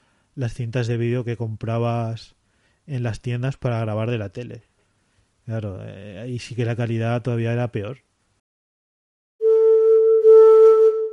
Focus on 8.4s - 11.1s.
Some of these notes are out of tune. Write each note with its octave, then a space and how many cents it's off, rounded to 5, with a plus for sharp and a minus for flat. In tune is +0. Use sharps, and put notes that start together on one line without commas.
A4 +15
A4 +5